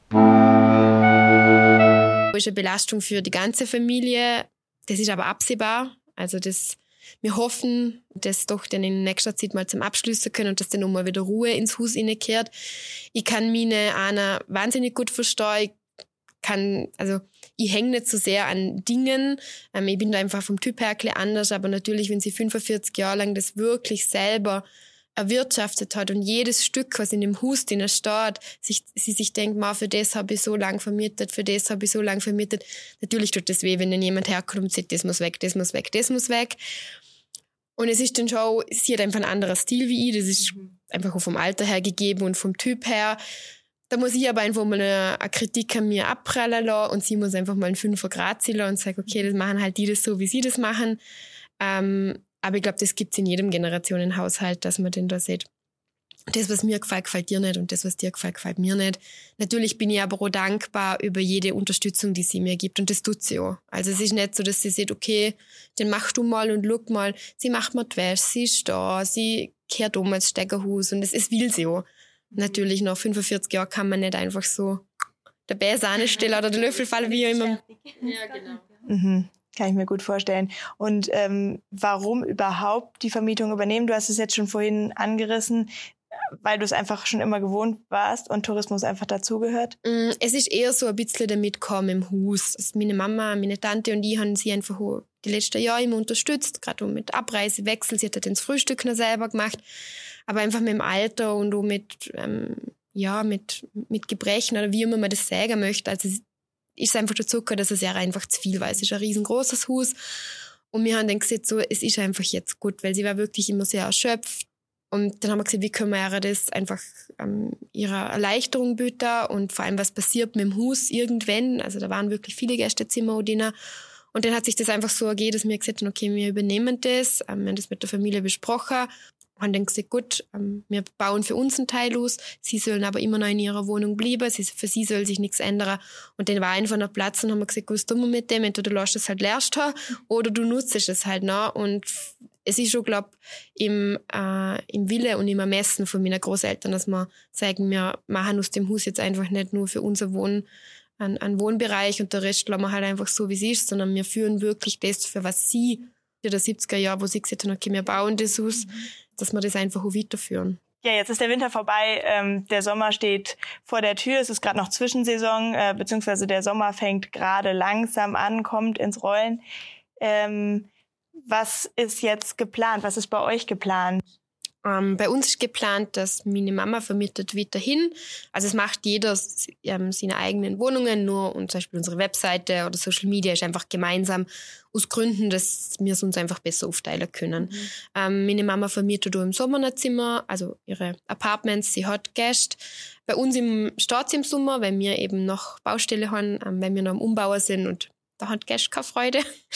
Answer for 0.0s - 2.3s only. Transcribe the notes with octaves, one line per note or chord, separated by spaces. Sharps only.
A2 C4
F#5
E5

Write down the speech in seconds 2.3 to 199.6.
ist eine Belastung für die ganze Familie, das ist aber absehbar. Also das wir hoffen, dass doch dann in nächster Zeit mal zum Abschließen können und dass dann nochmal wieder Ruhe ins Haus kehrt. Ich kann meine Anna wahnsinnig gut verstehen. Ich kann, also, ich hänge nicht so sehr an Dingen. Ähm, ich bin da einfach vom Typ her ein anders, aber natürlich, wenn sie 45 Jahre lang das wirklich selber erwirtschaftet hat und jedes Stück, was in dem Haus drin steht, sich, sie sich denkt, ma, für das habe ich so lang vermietet, für das habe ich so lang vermietet. Natürlich tut das weh, wenn dann jemand herkommt und sagt, das muss weg, das muss weg, das muss weg. Und es ist dann schon, sie hat einfach ein anderer Stil wie ich, das ist mhm. einfach auch vom Alter her gegeben und vom Typ her. Da muss ich aber einfach mal eine, eine Kritik an mir abprallen lassen und sie muss einfach mal einen Fünfer Grad ziehen und sagen, okay, das machen halt die das so, wie sie das machen. Ähm, aber ich glaube, das gibt's in jedem Generationenhaushalt, dass man denn da sieht, das, was mir gefällt, gefällt dir nicht und das, was dir gefällt, gefällt mir nicht. Natürlich bin ich aber auch dankbar über jede Unterstützung, die sie mir gibt und das tut sie auch. Also es ist nicht so, dass sie sieht, okay, den machst du mal und look mal, sie macht mir die Wäsche, sie ist da, sie kehrt um als Steckerhus und es, es will sie auch. Natürlich, nach 45 Jahren kann man nicht einfach so der Bär Sahne stellen oder der Löffel fallen, wie immer. Ja, genau. Mhm. Kann ich mir gut vorstellen. Und ähm, warum überhaupt die Vermietung übernehmen? Du hast es jetzt schon vorhin angerissen, weil du es einfach schon immer gewohnt warst und Tourismus einfach dazugehört? Mm, es ist eher so ein bisschen der Mitkommen im Haus. Also meine Mama, meine Tante und ich haben sie einfach die letzten Jahre immer unterstützt, gerade mit Abreisewechsel. Sie hat halt das Frühstück noch selber gemacht. Aber einfach mit dem Alter und auch mit, ähm, ja, mit, mit Gebrechen oder wie immer man das sagen möchte. Also ist einfach dazu gehört, dass es ja einfach zu viel war. Es ist ein riesengroßes Haus. Und wir haben dann gesagt, so, es ist einfach jetzt gut, weil sie war wirklich immer sehr erschöpft. Und dann haben wir gesagt, wie können wir das einfach ähm, ihrer Erleichterung bieten und vor allem, was passiert mit dem Haus irgendwann. Also da waren wirklich viele Gästezimmer und Und dann hat sich das einfach so ergeben, dass wir gesagt haben, okay, wir übernehmen das. Ähm, wir haben das mit der Familie besprochen haben dann gesagt, gut, ähm, wir bauen für uns einen Teil aus, sie sollen aber immer noch in ihrer Wohnung bleiben, sie, für sie soll sich nichts ändern. Und dann war einfach noch Platz und haben gesagt, was tun wir mit dem? Entweder du lässt es halt stehen oder du nutzt es halt noch. Und es ist schon, glaub im, äh, im Wille und im Ermessen von meinen Großeltern, dass wir sagen, wir machen aus dem Haus jetzt einfach nicht nur für unser Wohn, einen, einen Wohnbereich und der Rest lassen wir halt einfach so, wie es ist, sondern wir führen wirklich das, für was sie in der 70er Jahre, wo sie gesagt haben, okay, wir bauen das aus, dass wir das einfach auch weiterführen. Ja, jetzt ist der Winter vorbei, ähm, der Sommer steht vor der Tür, es ist gerade noch Zwischensaison, äh, beziehungsweise der Sommer fängt gerade langsam an, kommt ins Rollen. Ähm, was ist jetzt geplant? Was ist bei euch geplant? Ähm, bei uns ist geplant, dass meine Mama vermietet weiterhin. Also es macht jeder ähm, seine eigenen Wohnungen, nur und zum Beispiel unsere Webseite oder Social Media ist einfach gemeinsam aus Gründen, dass wir es uns einfach besser aufteilen können. Mhm. Ähm, meine Mama vermietet im Sommer ein Zimmer, also ihre Apartments, sie hat Gäste. Bei uns im Start im Sommer, weil wir eben noch Baustelle haben, ähm, weil wir noch am Umbauer sind und da hat Gäste keine Freude,